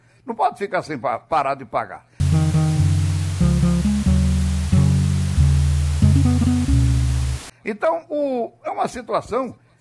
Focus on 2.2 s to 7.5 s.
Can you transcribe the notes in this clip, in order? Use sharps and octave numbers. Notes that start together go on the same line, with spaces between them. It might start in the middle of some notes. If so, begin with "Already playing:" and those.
Already playing: F2 C#3
D#3
D#3
F#2 C#3
C#2 C#3 F3
F3
G#3
D#2 C#3 F#3
F2 C#3 F#3
D#2 C#3
F2 C#3 G#3
C#4
B3
A#3
B3
C#2 B2 C#4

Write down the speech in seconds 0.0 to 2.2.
Não pode ficar sem parar de pagar.